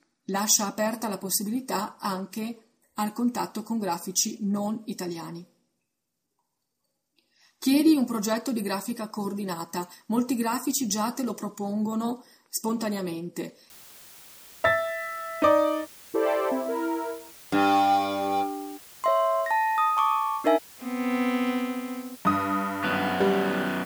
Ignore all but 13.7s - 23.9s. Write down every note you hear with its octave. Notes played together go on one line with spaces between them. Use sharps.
E5 A6
D#4 D5
E4 G4 A4 C5 D5
C4 E4
E4 A#4
G2
C#5 E5 C6
A5 A#6
D#6
A5 C#6 D6
D4 D#4 A#4 E5 G#5
B3 C4
G2 D#6
F#2 B3
G3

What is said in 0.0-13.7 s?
lascia aperta la possibilità anche al contatto con grafici non italiani. Chiedi un progetto di grafica coordinata. Molti grafici già te lo propongono spontaneamente.